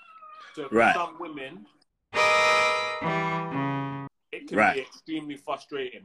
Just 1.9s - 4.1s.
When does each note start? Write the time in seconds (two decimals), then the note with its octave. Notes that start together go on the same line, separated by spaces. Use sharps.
2.13 G#4 A#4 B4 D#5 D6 E6
3.01 E3 G3
3.50 C#3